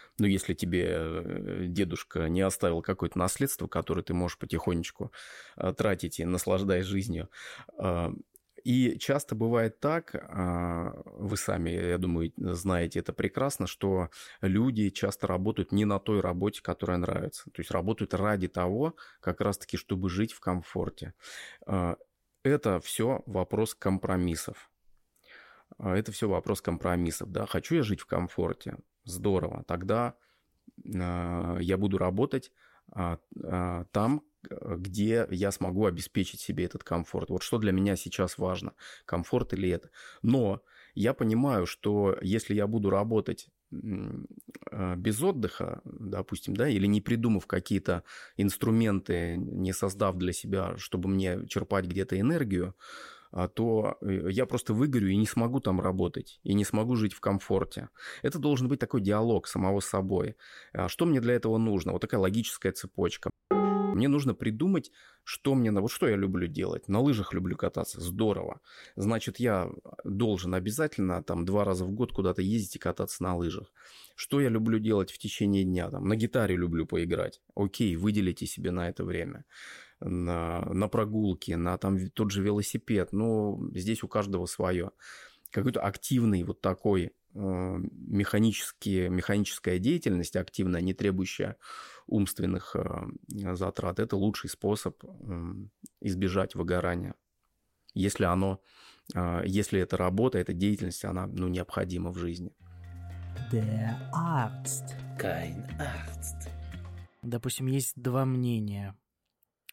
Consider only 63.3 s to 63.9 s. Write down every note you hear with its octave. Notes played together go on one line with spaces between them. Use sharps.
G3 G#4